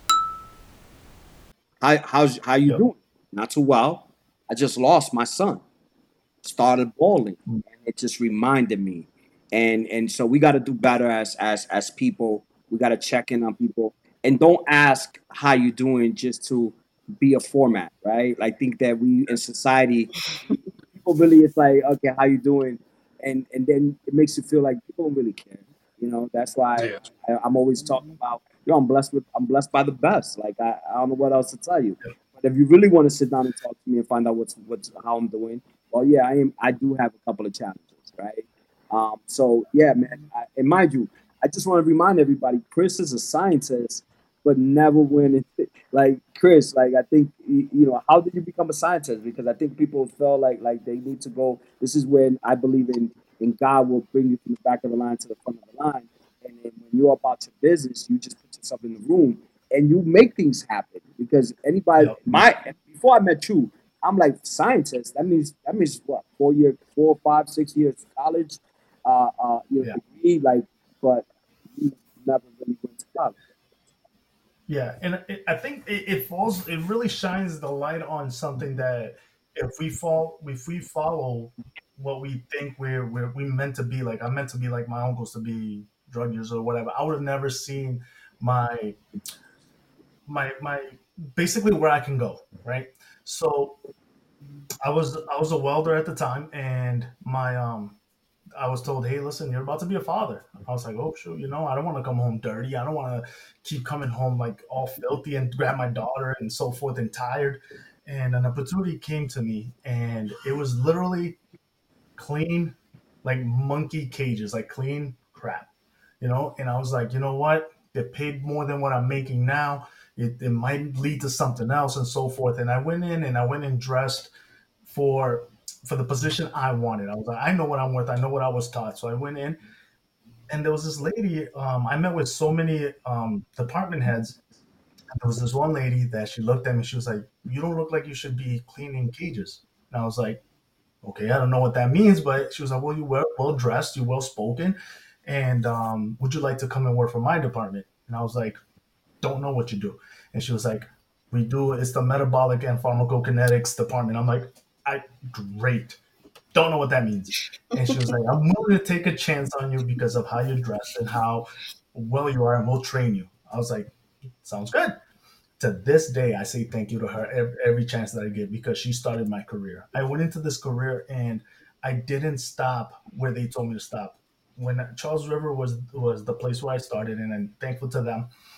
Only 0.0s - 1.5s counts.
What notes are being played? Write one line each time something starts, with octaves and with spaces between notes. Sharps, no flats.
E6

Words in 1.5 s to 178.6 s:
how how's how you doing? Not too well. I just lost my son. Started bawling. And it just reminded me. And and so we got to do better as as as people. We got to check in on people and don't ask how you doing just to be a format, right? I think that we in society, people really it's like, okay, how you doing? And and then it makes you feel like people don't really care. You know, that's why yeah. I, am always talking about, yo, I'm blessed with I'm blessed by the best. Like I, I don't know what else to tell you. But if you really want to sit down and talk to me and find out what's what's how I'm doing, well, yeah, I am. I do have a couple of challenges, right? Um, so yeah, man. I, and mind you, I just want to remind everybody, Chris is a scientist but never win. Like Chris, like I think you know, how did you become a scientist? Because I think people felt like like they need to go. This is when I believe in in God will bring you from the back of the line to the front of the line. And then when you're about your business, you just put yourself in the room and you make things happen. Because anybody, yep. my before I met you, I'm like scientist. That means that means what four years, four, five, six years college, uh, uh, you know, yeah. degree, like, but you never really went to college. Yeah, and it, I think it, it falls. It really shines the light on something that if we fall, if we follow what we think we're we're we meant to be like, I'm meant to be like my uncles to be drug users or whatever. I would have never seen my my my basically where I can go, right? So I was I was a welder at the time, and my um I was told, hey, listen, you're about to be a father. I was like, oh, shoot, you know, I don't want to come home dirty. I don't want to keep coming home like all filthy and grab my daughter and so forth and tired. And an opportunity came to me, and it was literally clean, like monkey cages, like clean crap, you know. And I was like, you know what? They paid more than what I'm making now. It, it might lead to something else and so forth. And I went in and I went and dressed for for the position I wanted. I was like, I know what I'm worth. I know what I was taught. So I went in, and there was this lady. Um, I met with so many um, department heads. There was this one lady that she looked at me. She was like, "You don't look like you should be cleaning cages." And I was like, "Okay, I don't know what that means." But she was like, "Well, you were well dressed. You're well spoken, and um, would you like to come and work for my department?" And I was like, "Don't know what you do." And she was like, "We do. It's the metabolic and pharmacokinetics department." I'm like, I great. Don't know what that means. And she was like, I'm willing to take a chance on you because of how you dress and how well you are, and we'll train you. I was like, sounds good. To this day, I say thank you to her every, every chance that I get because she started my career. I went into this career and I didn't stop where they told me to stop. When Charles River was was the place where I started, and I'm thankful to them.